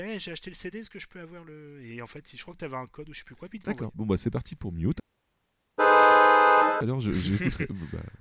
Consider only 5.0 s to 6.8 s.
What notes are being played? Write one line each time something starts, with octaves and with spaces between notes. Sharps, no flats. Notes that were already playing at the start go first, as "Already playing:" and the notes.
D#4 G#4 A4 B4 C5